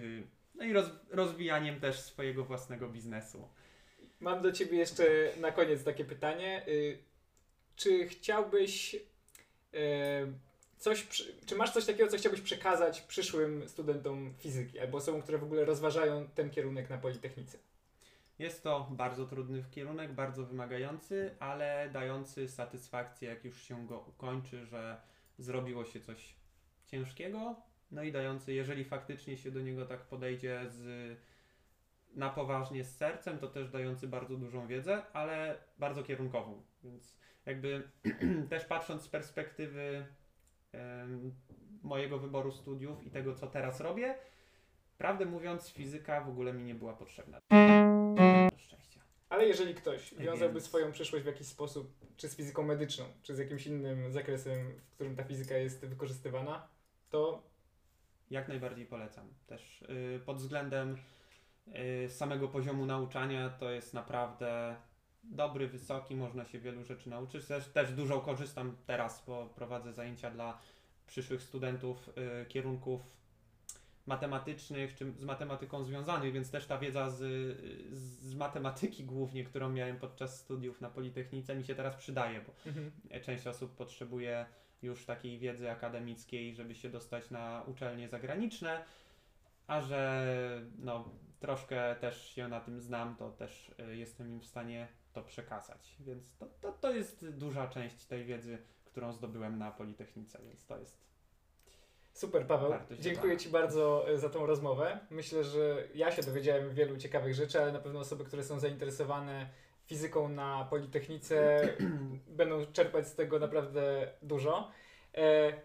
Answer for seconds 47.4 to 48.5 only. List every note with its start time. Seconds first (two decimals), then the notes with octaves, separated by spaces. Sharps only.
47.52 G#3
48.17 F#3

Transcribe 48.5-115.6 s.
do szczęścia. Ale jeżeli ktoś wiązałby Więc- swoją przyszłość w jakiś sposób, czy z fizyką medyczną, czy z jakimś innym zakresem, w którym ta fizyka jest wykorzystywana, to Jak najbardziej polecam. Też y, pod względem y, samego poziomu nauczania to jest naprawdę dobry, wysoki, można się wielu rzeczy nauczyć. Też, też dużo korzystam teraz, bo prowadzę zajęcia dla przyszłych studentów y, kierunków matematycznych, czy z matematyką związanych, więc też ta wiedza z, z matematyki głównie, którą miałem podczas studiów na Politechnice mi się teraz przydaje, bo Część osób potrzebuje już takiej wiedzy akademickiej, żeby się dostać na uczelnie zagraniczne, a że no, troszkę też się na tym znam, to też y, jestem im w stanie to przekazać. Więc to, to, to jest duża część tej wiedzy, którą zdobyłem na Politechnice, więc to jest Super, Paweł. Dziękuję. Ci bardzo e, za tą rozmowę. Myślę, że ja się dowiedziałem wielu ciekawych rzeczy, ale na pewno osoby, które są zainteresowane fizyką na Politechnice będą czerpać z tego naprawdę dużo. E,